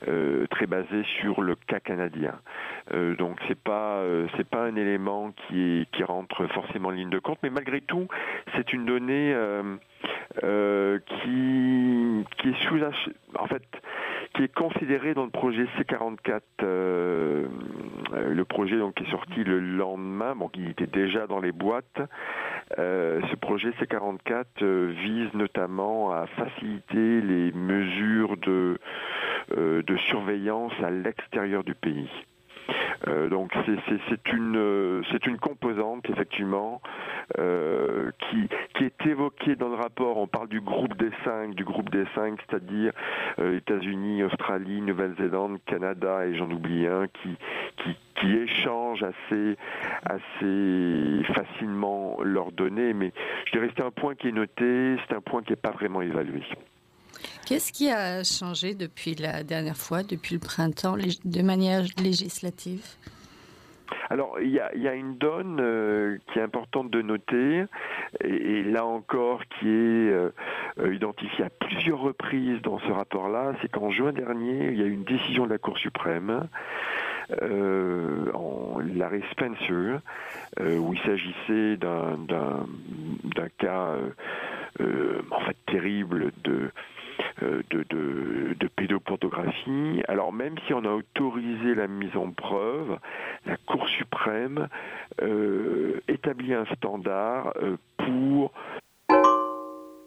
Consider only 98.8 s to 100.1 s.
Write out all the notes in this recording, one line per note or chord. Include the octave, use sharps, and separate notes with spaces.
D#4 F#4 A#4 C#5 F#5 G#5
C6 D6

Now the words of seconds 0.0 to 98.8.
très basée sur le cas canadien. donc c'est pas c'est pas un élément qui rentre forcément en ligne de compte, mais malgré tout c'est une donnée qui qui est en fait qui est considéré dans le projet C44, euh, euh, le projet donc qui est sorti le lendemain, bon qui était déjà dans les boîtes. Euh, ce projet C44 vise notamment à faciliter les mesures de de surveillance à l'extérieur du pays. Euh, donc c'est une euh, une composante effectivement euh, qui qui est évoquée dans le rapport. On parle du groupe des cinq, du groupe des cinq, c'est-à-dire États-Unis, Australie, Nouvelle-Zélande, Canada et j'en oublie un qui qui qui échangent assez assez facilement leurs données. Mais je dirais c'est un point qui est noté, c'est un point qui n'est pas vraiment évalué. Qu'est-ce qui a changé depuis la dernière fois, depuis le printemps, de manière législative? Alors, il y a, une donne euh, qui est importante de noter, et, là encore qui est euh, euh, identifiée à plusieurs reprises dans ce rapport-là, c'est qu'en juin dernier, il y a eu une décision de la Cour suprême, en l'arrêt Spencer, où il s'agissait d'un cas en fait terrible de de, de, de, pédopornographie. Alors même si on a autorisé la mise en preuve, la Cour suprême euh, établit un standard euh, pour